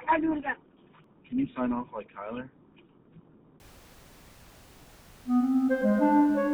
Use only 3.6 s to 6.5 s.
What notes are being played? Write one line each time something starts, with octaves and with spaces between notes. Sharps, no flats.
B3
C4
C5
G#3
D4
C#5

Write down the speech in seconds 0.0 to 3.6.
I gotta do it again. Can you sign off like Kyler?